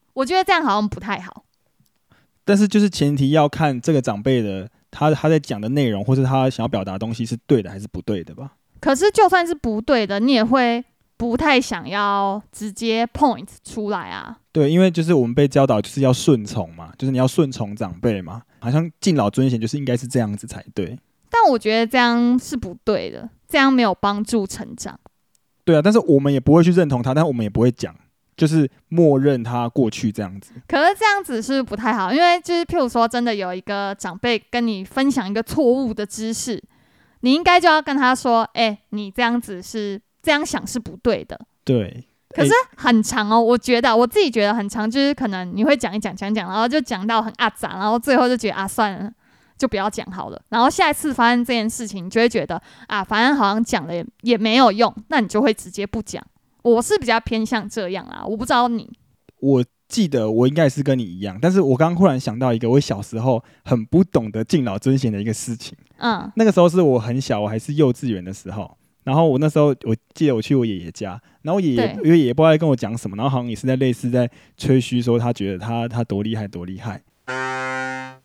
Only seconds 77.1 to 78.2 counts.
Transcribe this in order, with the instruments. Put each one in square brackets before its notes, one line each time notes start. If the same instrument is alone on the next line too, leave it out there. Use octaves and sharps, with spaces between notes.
[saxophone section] C3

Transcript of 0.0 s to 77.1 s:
我觉得这样好像不太好。但是就是前提要看这个长辈的他他在讲的内容，或是他想要表达的东西是对的还是不对的吧？可是就算是不对的，你也会 不太想要直接 point 出来啊。对，因为就是我们被教导就是要顺从嘛，就是你要顺从长辈嘛，好像敬老尊贤就是应该是这样子才对。但我觉得这样是不对的，这样没有帮助成长。对啊，但是我们也不会去认同他，但我们也不会讲，就是默认他过去这样子。可是这样子是不是不太好，因为就是譬如说，真的有一个长辈跟你分享一个错误的知识，你应该就要跟他说：“哎、你这样子是这样想是不对的。对，”可是很长哦，我觉得我自己觉得很长，就是可能你会讲一讲讲讲，然后就讲到很阿杂，然后最后就觉得啊算了，就不要讲好了。然后下一次发生这件事情，你就会觉得啊，反正好像讲了也也没有用，那你就会直接不讲。我是比较偏向这样啊，我不知道你。我记得我应该也是跟你一样，但是我刚刚忽然想到一个我小时候很不懂得敬老尊贤的一个事情。嗯那个时候是我很小，我还是幼稚园的时候。然后我那时候我记得我去我爷爷家，然后我爷爷因为爷爷不知道在跟我讲什么，然后好像也是在类似在吹嘘说他觉得他他多厉害多厉害。